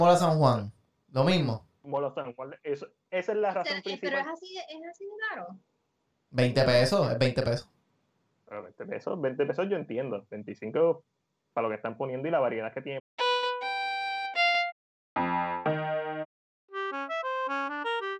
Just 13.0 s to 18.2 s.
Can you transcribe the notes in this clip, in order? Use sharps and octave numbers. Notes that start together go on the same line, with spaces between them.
B4
G5
F5
F2
D#3
G4
C#4
E5
C5
C#4
D4
A#4
G4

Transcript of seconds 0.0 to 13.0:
Mola San Juan, lo mismo. San Juan, esa es la razón principal. Pero es así, es así de caro. 20 pesos, es 20 pesos. Pero 20 pesos, 20 pesos yo entiendo. 25 para lo que están poniendo y la variedad que tiene